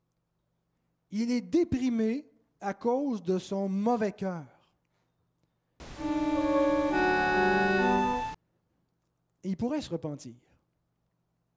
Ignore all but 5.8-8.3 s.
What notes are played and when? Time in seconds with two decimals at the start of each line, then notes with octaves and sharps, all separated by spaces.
5.99 D4 D#4
6.36 C#5
6.91 D2 F#3 F#4 G#5
7.34 G3
7.79 B3 A5